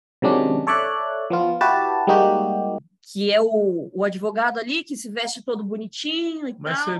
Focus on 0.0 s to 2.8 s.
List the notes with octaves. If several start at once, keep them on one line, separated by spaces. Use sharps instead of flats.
C3 D#3 F#3 G#3 C#4 D4
A4 C#5 D5 E5 F#6
F3 B3 F4
E4 F#4 G4 B4 A5
G3 G#3 A#3 D#4 F#4 G4